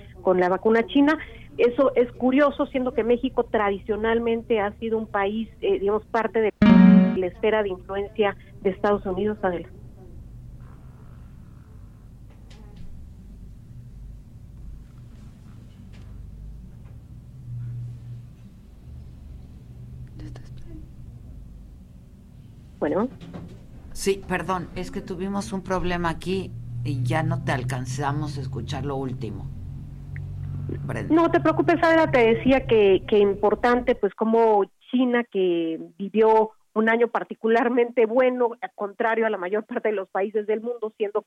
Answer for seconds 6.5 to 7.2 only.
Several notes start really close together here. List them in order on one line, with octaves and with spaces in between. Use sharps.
G#3 A#3 F#3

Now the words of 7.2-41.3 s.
la esfera de influencia de Estados Unidos. Adela. Bueno. Sí, perdón, es que tuvimos un problema aquí y ya no te alcanzamos a escuchar lo último. Brenda. No te preocupes, Adela, te decía que, que importante, pues como China, que vivió un año particularmente bueno, al contrario a la mayor parte de los países del mundo, siendo